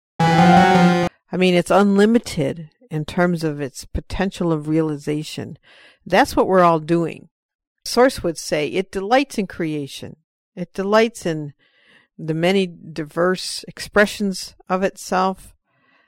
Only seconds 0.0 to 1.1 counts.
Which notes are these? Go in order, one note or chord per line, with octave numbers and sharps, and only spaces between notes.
E3 G#5
G5
F3 F#5
F5 G5
F#3
F3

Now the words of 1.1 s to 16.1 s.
I mean, it's unlimited in terms of its potential of realization. That's what we're all doing. Source would say it delights in creation. It delights in the many diverse expressions of itself